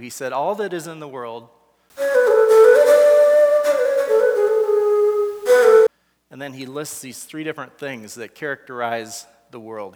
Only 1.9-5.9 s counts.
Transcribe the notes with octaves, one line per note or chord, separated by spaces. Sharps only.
C#5
B4
G#4
A4
A4
B4
D5
D5
D5
C#5
B4
C#5
C#5
A4
B4
G#4
A4
G#4
B4
A4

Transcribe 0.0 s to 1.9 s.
He said, All that is in the world,